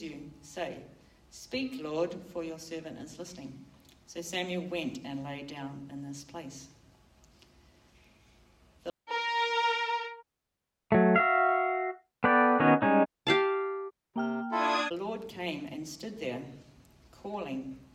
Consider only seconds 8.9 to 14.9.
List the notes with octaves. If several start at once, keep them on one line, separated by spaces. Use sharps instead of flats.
A#4
F#3 A3
F#4 E5 F5
B3 A4 B4 D5 G5
D#3 B3 C#4 D#4 F#4
G3 G#3 C#4 D#4
G4 F5 A5
C3 A#3 G5 F6
D4 E4 F4 A4 D#6 G#6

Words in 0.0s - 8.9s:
you, say, Speak, Lord, for your servant is listening. So Samuel went and lay down in this place. The